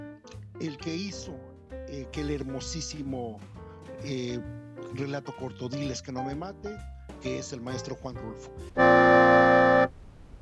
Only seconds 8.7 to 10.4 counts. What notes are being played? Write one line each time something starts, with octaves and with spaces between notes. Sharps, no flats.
A#2 F3 C4 D5